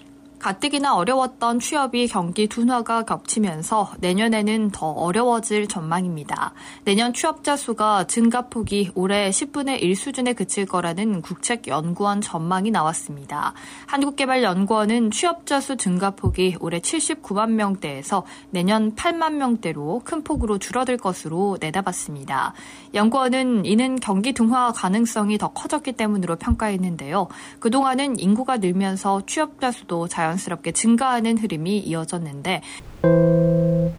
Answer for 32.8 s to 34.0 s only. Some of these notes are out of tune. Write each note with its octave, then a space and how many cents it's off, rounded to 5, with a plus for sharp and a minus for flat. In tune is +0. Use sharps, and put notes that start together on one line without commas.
E3 +0 C5 +0